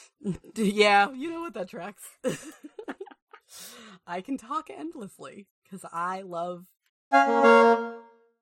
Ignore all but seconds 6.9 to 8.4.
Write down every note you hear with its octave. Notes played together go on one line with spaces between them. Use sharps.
C#4 F5 G#5
A#3
A#3 C#5 F5